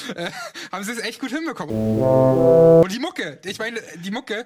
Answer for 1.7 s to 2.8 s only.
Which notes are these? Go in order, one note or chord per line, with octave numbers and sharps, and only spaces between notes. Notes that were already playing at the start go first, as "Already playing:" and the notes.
Already playing: A2
C3
E3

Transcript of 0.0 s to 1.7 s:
Äh, haben sie es echt gut hinbekommen.